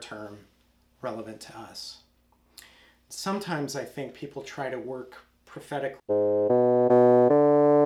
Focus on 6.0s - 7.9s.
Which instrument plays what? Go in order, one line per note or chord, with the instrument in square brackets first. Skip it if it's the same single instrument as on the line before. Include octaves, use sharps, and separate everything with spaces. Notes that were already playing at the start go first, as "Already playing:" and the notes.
[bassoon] G#2
B2
B2
D3